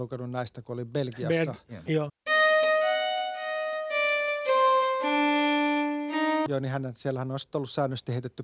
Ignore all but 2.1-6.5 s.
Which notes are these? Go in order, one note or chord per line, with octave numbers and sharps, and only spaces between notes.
D#5
F#5
D#5
D5
C5
D4
D#4